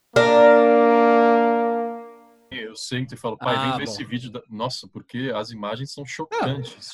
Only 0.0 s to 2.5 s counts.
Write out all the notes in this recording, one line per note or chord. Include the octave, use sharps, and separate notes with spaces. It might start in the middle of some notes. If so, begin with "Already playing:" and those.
A#3 D4 A#4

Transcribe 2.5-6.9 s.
Bom. Eu sento e falo, pai, ah, vem ver esse vídeo. Da... Nossa, porque as imagens são chocantes.